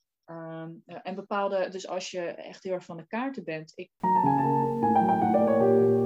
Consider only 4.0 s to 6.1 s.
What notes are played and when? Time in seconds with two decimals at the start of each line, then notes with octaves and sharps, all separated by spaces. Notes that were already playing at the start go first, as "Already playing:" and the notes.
4.03 F#3 A#5
4.16 A5
4.23 C#3 G#5
4.38 A5
4.43 A#3
4.63 A#3
4.82 A2 G#5
4.95 G5
5.01 F#3
5.09 G5
5.22 A2 F#5
5.34 D5
5.40 A#3
5.47 C#5
5.60 A#2 G4
5.80 A#2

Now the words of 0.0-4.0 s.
Ehm, eh, en bepaalde, dus als je echt heel erg van de kaarten bent, ik